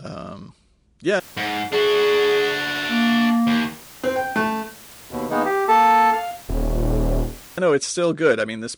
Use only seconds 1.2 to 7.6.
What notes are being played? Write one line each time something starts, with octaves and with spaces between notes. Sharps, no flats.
G#2
D4 F#4 G#4
A#3
D#2
C4
G5
A3
D#2 B2
D#3 G#3 A#3 B3 D#4
G4
A#3 A4 A5
F5
D#1